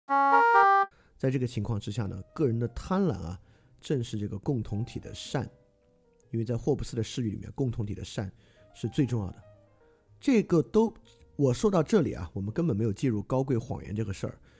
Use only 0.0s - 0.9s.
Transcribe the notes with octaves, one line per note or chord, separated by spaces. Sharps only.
C#4
A#4
G4